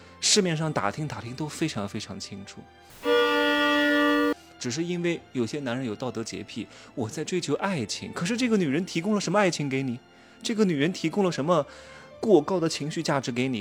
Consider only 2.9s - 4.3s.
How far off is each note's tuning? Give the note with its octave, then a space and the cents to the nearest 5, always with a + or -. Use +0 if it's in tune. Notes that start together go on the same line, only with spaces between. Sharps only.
D4 +0 A#4 +45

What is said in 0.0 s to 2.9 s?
市面上打听打听都非常非常清楚，